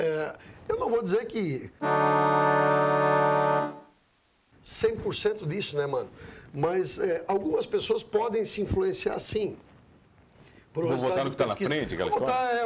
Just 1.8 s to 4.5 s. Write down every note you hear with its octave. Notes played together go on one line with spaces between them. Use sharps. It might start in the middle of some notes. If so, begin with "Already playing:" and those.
D3 F#3 A3 D4 D#4